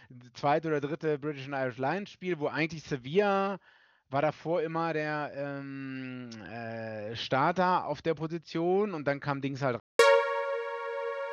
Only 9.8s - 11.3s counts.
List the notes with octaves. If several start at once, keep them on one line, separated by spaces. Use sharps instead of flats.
A#4 C#5